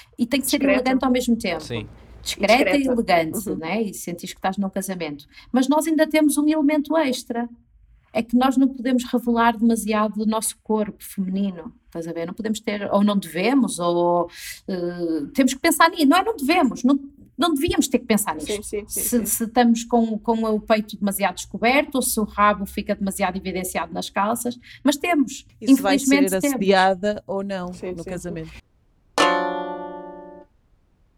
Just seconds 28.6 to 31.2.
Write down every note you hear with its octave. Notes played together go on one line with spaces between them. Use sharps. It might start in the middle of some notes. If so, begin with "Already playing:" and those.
F3 F#3 D4